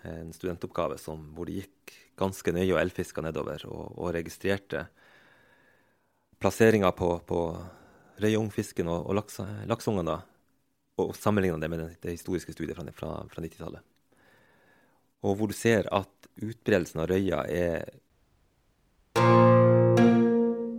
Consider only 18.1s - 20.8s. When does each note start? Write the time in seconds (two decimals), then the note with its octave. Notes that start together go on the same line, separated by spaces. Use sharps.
19.16 A#2 F3
19.97 A#3